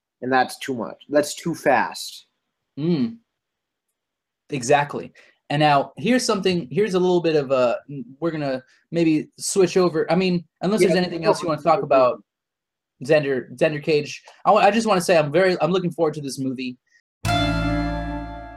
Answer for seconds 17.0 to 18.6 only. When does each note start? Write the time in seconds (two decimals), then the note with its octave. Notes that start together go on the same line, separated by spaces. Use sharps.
17.25 A1 C#4 D4 E4 F5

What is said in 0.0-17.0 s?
and that's too much. That's too fast. Mm. Exactly. And now here's something. Here's a little bit of a. We're gonna maybe switch over. I mean, unless there's anything else you want to talk about, Xander Xander Cage. I, I just want to say I'm very. I'm looking forward to this movie.